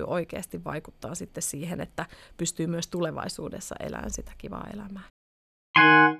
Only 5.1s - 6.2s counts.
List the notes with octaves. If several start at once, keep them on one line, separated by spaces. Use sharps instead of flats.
D#3 F#5 G#5 C6